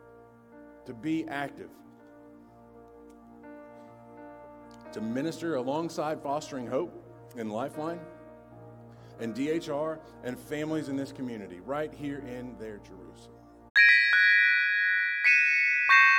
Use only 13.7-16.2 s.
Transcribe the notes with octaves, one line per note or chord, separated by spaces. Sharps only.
G#6 A#6 D7 D#7
B6
F#6
B6 C#7 D#7 E7
C#6 G6 A#6 C7 E7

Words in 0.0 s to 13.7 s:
to be active, to minister alongside Fostering Hope and Lifeline and DHR and families in this community right here in their Jerusalem